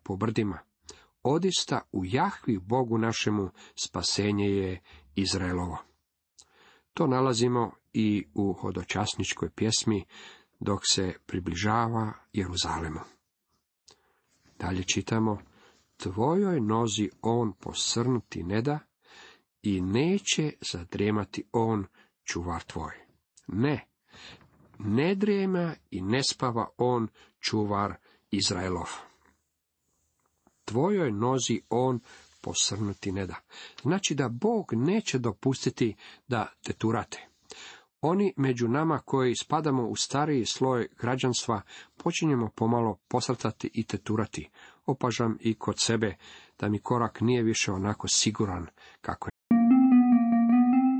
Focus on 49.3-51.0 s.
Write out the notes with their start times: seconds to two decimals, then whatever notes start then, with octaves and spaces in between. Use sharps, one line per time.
49.51 A#3
49.71 C4
49.92 B3
50.12 A#3
50.32 A#3
50.49 A#3
50.52 B3
50.73 C4